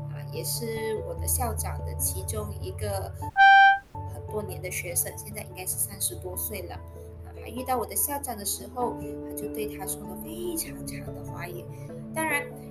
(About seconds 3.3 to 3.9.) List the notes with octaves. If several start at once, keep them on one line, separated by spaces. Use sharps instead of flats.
G5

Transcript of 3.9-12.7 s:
很多年的学生，现在应该是三十多岁了。啊，遇到我的校长的时候，他就对他说了非常长的话语，当然。